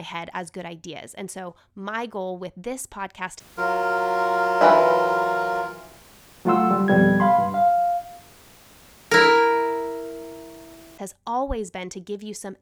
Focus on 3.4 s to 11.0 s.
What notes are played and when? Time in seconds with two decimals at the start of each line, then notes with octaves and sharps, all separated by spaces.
3.57 F#3 F4 A#4
4.61 E3 B4 E5
6.45 F#3 A3 F4 F#5 C6 E6
6.71 G3
6.88 F2 B2 G3 G#6
7.20 F5 B5 C6
7.38 G2
7.54 F5
9.11 E4 A#4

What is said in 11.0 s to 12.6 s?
has always been to give you some